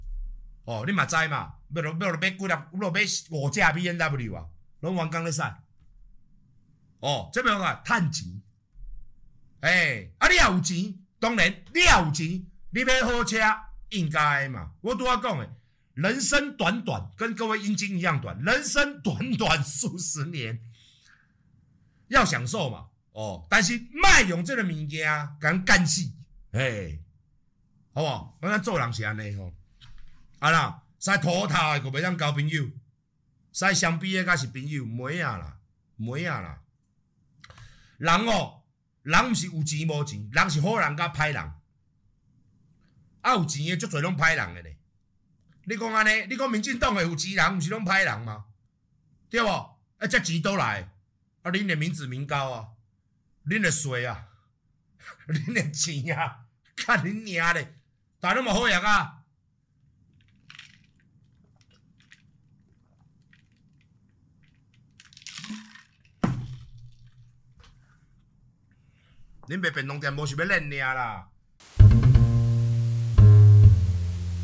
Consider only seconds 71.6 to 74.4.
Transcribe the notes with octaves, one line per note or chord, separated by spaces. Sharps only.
G#2
A#2
B2
A#2
G#2
F2